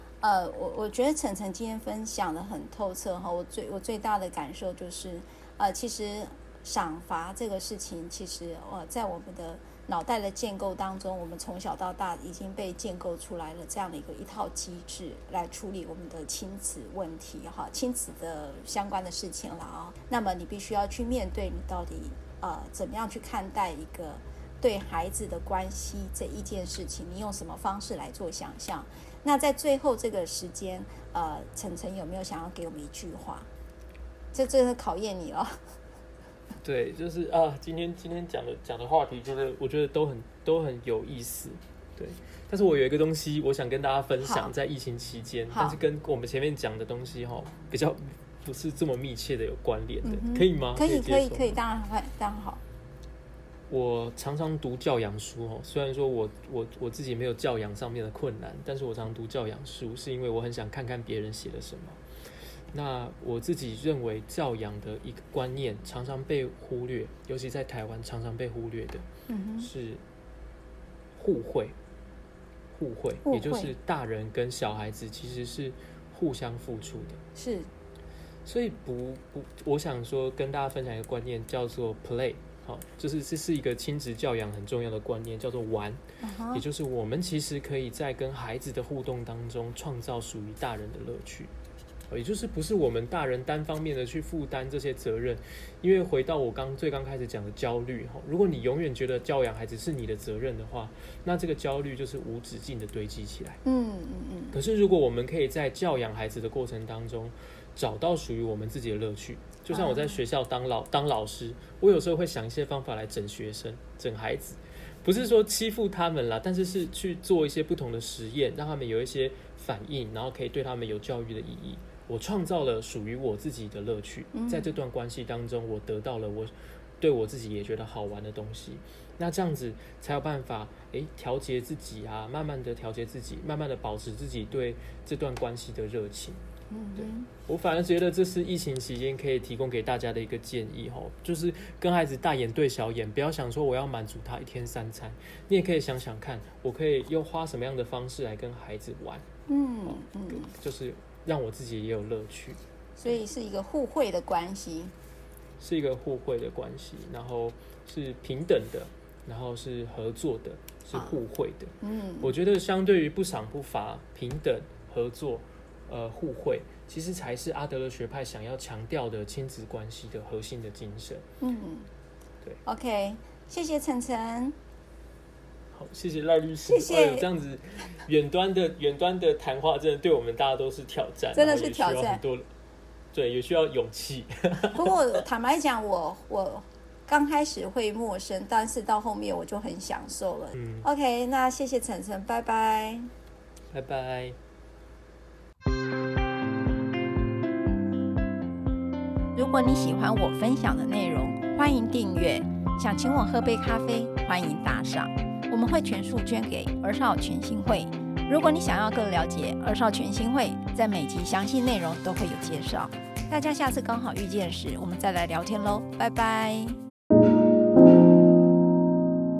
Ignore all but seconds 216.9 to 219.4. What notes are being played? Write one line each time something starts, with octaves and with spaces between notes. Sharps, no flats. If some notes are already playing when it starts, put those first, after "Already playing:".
A#2 G#3 D#4
F3 C4 D#4